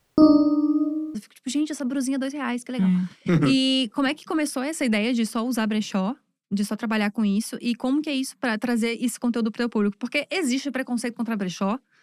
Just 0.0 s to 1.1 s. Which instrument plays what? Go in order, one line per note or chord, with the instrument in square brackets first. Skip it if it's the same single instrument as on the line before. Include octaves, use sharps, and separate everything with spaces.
[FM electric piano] D4 D#4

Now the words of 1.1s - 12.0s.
Eu fico tipo, gente, essa brusinha é dois reais, que legal. É. E como é que começou essa ideia de só usar brechó? De só trabalhar com isso? E como que é isso pra trazer esse conteúdo pro teu público? Porque existe preconceito contra brechó.